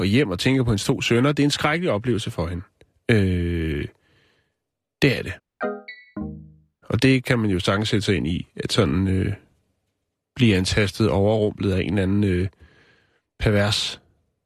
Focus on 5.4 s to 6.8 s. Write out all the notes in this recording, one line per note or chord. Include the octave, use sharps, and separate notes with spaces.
G#3 B3 D#5 F5 G5
B6 C#7
D#2 G#2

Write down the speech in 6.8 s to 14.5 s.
Og det kan man jo sagtens sætte sig ind i, at sådan øh, blive antastet og overrumplet af en eller anden øh, pervers